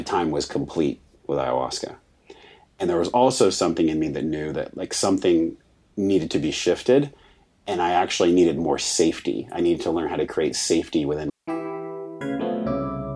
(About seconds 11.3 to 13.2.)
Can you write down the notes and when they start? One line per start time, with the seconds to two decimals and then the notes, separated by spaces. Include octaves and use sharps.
11.47 E3 E4 G4 E5
12.21 D2 C#3 B4 F5 G#6
12.39 B2 F3 F#3 A3 B3
12.66 C2 C#3 E4 D6